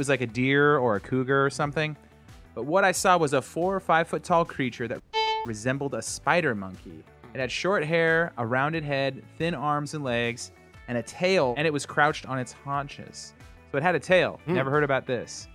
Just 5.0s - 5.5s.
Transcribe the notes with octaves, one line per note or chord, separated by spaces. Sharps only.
A4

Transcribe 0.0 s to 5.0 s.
was like a deer or a cougar or something. But what I saw was a four or five foot tall creature that